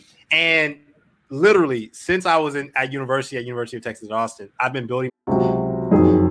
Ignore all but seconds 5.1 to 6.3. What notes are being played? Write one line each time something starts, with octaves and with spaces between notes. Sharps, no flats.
C#2 C3 F#3 F#4
F#1 F2 D#3 F#3 G#4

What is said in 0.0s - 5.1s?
And literally, since I was in at university at University of Texas Austin, I've been building